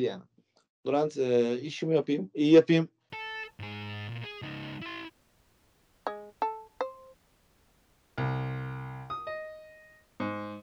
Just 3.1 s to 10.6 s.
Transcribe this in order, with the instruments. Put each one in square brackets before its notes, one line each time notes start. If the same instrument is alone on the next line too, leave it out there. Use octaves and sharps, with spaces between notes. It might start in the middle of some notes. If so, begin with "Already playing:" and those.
[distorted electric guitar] A4
G#2 G#4
A#2
G#4
C#2 D#4
E4 C6
[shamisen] G#3
A4
C5
[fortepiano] C2
D#6
D#5
G#2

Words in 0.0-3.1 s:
yani. Durant işimi yapayım, iyi yapayım,